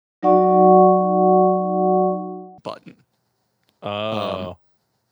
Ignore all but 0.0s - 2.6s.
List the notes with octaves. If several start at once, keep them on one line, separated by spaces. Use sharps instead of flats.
F#3 D#4 F#4 D5 F#5 C#6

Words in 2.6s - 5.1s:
button. oh,